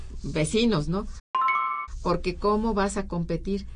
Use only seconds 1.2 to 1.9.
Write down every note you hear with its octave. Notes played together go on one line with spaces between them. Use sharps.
C6
E6
C#7
D6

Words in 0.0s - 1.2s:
vecinos, ¿no?